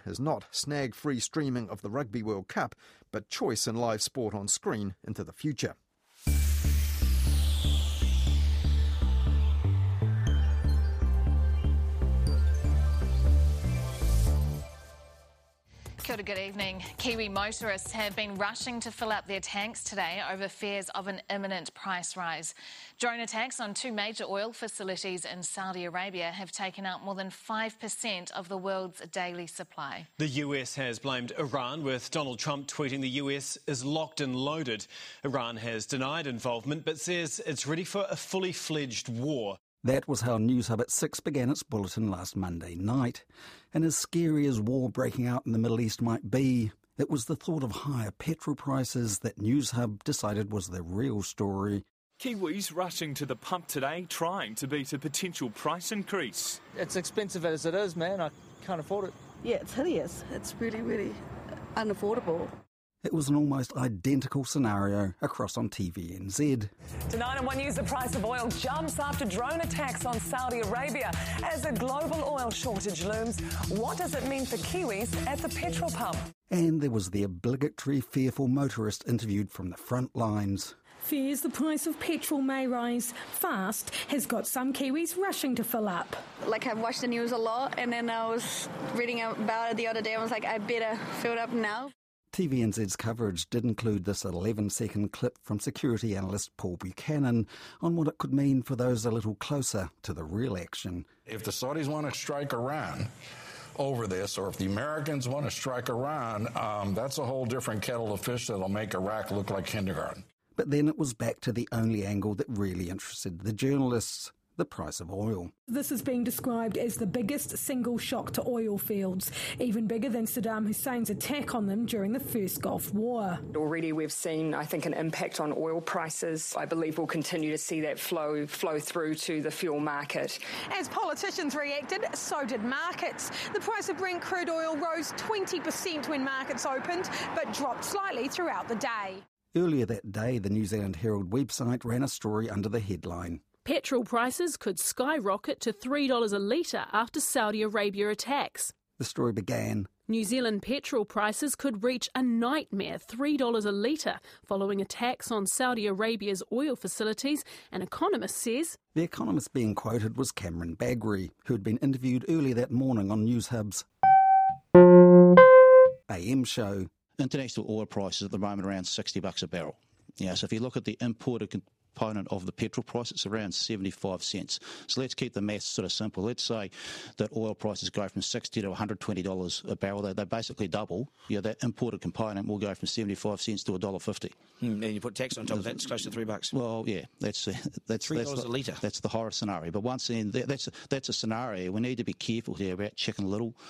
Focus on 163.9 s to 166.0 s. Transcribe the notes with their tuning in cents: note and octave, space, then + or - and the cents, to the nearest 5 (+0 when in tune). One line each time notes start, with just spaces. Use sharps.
G5 -30
F3 +35
C5 -20